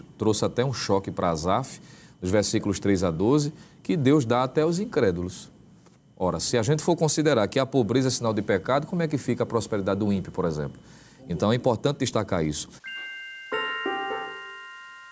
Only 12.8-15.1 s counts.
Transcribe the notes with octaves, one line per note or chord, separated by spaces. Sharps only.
G6 C7 F7
A4 C6 F6 A#6 F7
G4
A4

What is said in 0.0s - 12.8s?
trouxe até um choque para Asaf, nos versículos 3 a 12, que Deus dá até aos incrédulos. Ora, se a gente for considerar que a pobreza é sinal de pecado, como é que fica a prosperidade do ímpio, por exemplo? Então é importante destacar isso.